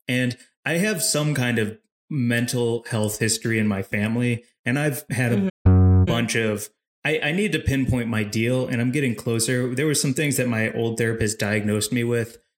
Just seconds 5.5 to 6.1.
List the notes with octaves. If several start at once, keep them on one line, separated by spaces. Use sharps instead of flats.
F#2